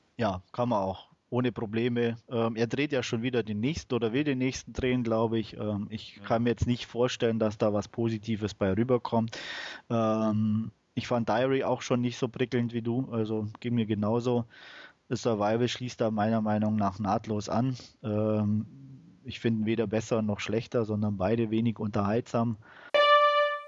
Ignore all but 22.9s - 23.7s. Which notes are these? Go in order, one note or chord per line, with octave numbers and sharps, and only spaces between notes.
D5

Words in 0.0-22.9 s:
Ja, kann man auch ohne Probleme. Ähm, er dreht ja schon wieder den nächsten oder will den nächsten drehen, glaube ich. Ähm, ich kann mir jetzt nicht vorstellen, dass da was Positives bei rüberkommt. Ähm, ich fand Diary auch schon nicht so prickelnd wie du, also ging mir genauso. Survival schließt da meiner Meinung nach nahtlos an. Ähm, ich finde weder besser noch schlechter, sondern beide wenig unterhaltsam.